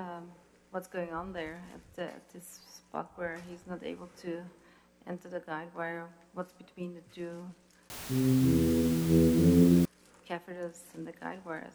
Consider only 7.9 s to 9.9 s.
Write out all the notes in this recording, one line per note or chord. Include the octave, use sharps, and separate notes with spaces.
C3
E2
E2
F2